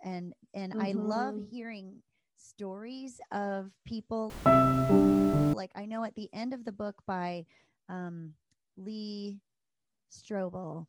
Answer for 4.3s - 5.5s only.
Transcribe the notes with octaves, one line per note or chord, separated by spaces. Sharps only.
C3 E5 E6
G3 D4
D3